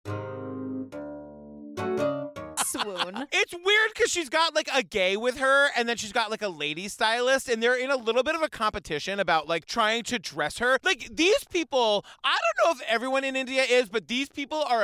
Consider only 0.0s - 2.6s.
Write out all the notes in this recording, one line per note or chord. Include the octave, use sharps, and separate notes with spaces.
G#2 C3 D#3
D2
A3 C#4 F#4
C#3 D4 D#5
D#2 C#5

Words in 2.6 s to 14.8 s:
Swoon. It's weird because she's got like a gay with her, and then she's got like a lady stylist, and they're in a little bit of a competition about like trying to dress her. Like these people, I don't know if everyone in India is, but these people are